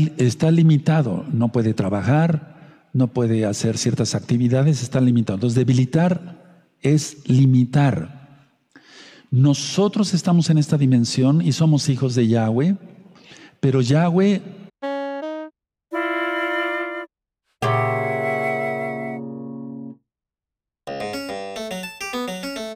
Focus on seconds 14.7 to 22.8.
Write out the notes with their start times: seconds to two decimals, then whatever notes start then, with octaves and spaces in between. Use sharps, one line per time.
14.83 C#4
15.22 D#4
15.91 E4 F4 D5
17.62 A#2 C#3 G4 E5 F#5
20.87 C#2
21.00 G#2
21.13 C#4
21.29 G2
21.56 A3
21.71 F#3
21.83 A5
22.01 G4
22.13 B3
22.28 F#3
22.43 C#4
22.56 A3